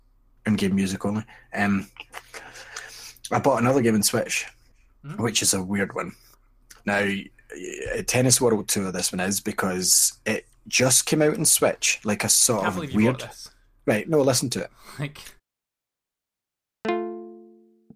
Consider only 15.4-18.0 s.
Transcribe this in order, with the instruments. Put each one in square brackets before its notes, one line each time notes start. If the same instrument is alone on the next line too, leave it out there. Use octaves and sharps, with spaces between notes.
[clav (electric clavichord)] A3 F4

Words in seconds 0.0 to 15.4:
and game music only. Um, I bought another game in Switch, which is a weird one. Now, Tennis World Tour, this one is because it just came out in Switch, like a sort of weird. Right? No, listen to it. Like